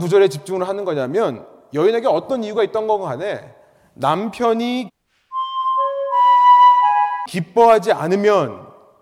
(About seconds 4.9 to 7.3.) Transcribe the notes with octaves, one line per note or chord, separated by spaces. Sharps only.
C6
C#5
B5
G#5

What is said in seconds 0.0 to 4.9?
구절에 집중을 하는 거냐면 여인에게 어떤 이유가 있던 건 간에 남편이